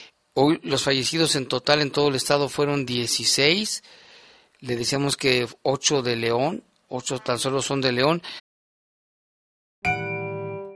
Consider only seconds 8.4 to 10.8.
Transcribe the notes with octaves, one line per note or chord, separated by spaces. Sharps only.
A2 D#3 E3 G3 F#5 D7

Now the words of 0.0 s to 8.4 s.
Hoy los fallecidos en total en todo el estado fueron 16 le decíamos que ocho de León, ocho tan solo son de León,